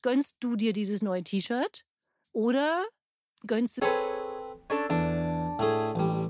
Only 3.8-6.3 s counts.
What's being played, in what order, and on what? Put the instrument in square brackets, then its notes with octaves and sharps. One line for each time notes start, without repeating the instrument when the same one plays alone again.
[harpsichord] C4 A4 B4 [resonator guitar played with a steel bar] G#4 C#5
[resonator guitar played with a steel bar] C#4 D4 A4
[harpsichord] E2 [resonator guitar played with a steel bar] D4
[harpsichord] A2 A3 G#4
A1 G3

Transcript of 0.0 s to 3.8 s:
gönnst du dir dieses neue T-Shirt oder gönnst du